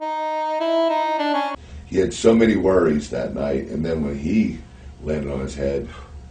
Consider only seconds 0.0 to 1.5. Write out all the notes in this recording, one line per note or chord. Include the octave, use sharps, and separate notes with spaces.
D#4
E4
D#4
D4
C#4